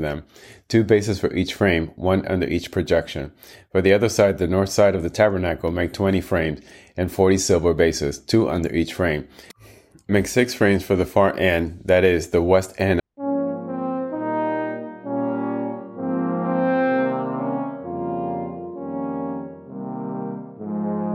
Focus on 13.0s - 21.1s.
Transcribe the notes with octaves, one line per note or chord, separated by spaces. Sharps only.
G#2 F3 A#3 C#4
C4
A#2 G3 A#3 D#4
A#2 G3 A#3 C#4
G#2 F3 A#3 C4
C4
C3 D#3 G3 A#3
C#4
F2 C#3 G3 A#3 F4
F2 D#3 G3 A#3 C#4
C3 D#3 G3 A#3
G#2 F3 G#3